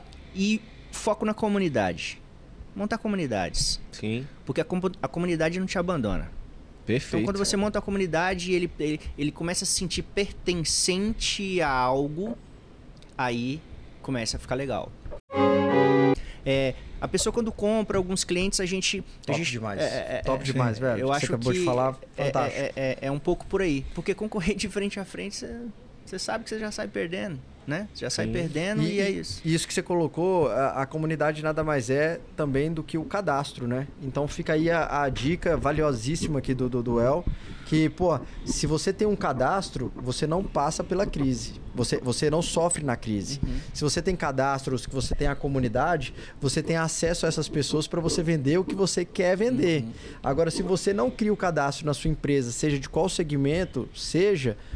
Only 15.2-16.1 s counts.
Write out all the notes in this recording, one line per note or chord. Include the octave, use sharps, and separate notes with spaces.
G2 C#4 G#4 C5 C#5
C#3 G4 G#4 B4